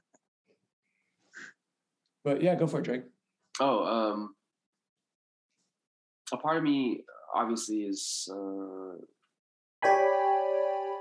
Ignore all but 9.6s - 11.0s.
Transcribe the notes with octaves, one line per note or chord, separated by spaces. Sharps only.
G4 C#5 D5 G5 G#5 B5